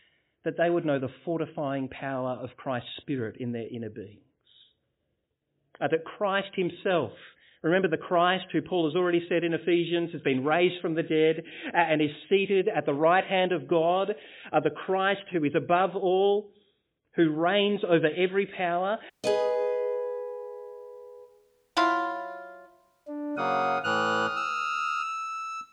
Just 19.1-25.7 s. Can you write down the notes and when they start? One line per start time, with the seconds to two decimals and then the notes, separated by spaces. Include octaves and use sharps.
19.24 G#4 B4 D#5
21.77 F#3 E4 F4
23.08 D4
23.37 C#3 F#3 A#3 F5 F#5 D#6
23.84 A2 E3 D#6 F6 F#6
24.36 E6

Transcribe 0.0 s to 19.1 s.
that they would know the fortifying power of Christ's Spirit in their inner beings. Uh, that Christ himself, remember the Christ who Paul has already said in Ephesians has been raised from the dead uh, and is seated at the right hand of God, uh, the Christ who is above all, who reigns over every power.